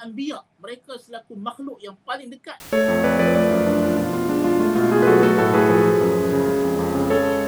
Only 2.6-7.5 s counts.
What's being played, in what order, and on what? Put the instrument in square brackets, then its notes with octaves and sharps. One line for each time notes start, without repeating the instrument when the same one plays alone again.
[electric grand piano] A3 A4 C#5
F2
F2 B4 D5
F3 B4 D5
A3 B4 D5
F#2 F4
F#2 D4
F3 F4
B2 F4
B2 F4
G#3 D4
G#3 F4
A3 F4
B2 F4
B2 F4 G#4
B4
F#3 F#4 A4
A3 F#4 A4
A2 F#4 A4
A2 G#4 B4
F3 G#4 B4
F3
F#2
F#2
C#3
G#3
F2
F2
C#3
G#3 A4 C#5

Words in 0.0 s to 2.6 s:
anbiya mereka selaku makhluk yang paling dekat